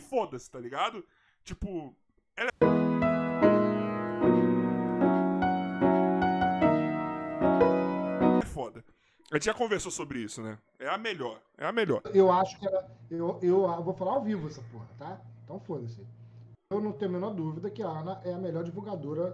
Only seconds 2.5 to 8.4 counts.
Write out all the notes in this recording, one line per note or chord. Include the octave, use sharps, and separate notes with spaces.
E3 G#3 B3 B4
E5
A#2 G#3 D#4
A#2 F#3 B3 D#4
F#3 C#4 E4
F#5
F#3 C#4 E4
F#5
F#5
D#3 A#3 D#4 E5
F#3 C#4 E4 D#5
B4
F#3 B3 D#4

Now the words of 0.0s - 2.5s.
foda-se, tá ligado? Tipo, ela